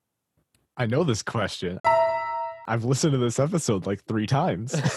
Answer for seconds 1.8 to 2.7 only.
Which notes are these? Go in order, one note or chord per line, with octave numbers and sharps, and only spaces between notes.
E5 A#5